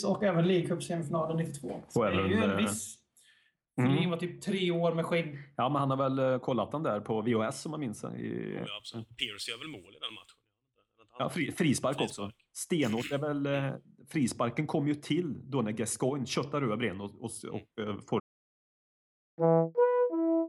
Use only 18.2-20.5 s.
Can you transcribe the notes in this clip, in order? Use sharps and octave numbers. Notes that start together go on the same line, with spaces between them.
E3
B4
E4